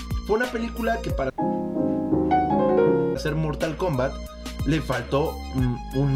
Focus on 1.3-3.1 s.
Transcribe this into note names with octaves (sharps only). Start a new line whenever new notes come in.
G#2 F3 C4 D#4 G#5
F#2 D#3 G#3 C4 D#4
D#2 D#3 F#3 C4
F#5
G#2 D#3 F#3 C#4 G#5
C5
F#4
A#4
C#3 F3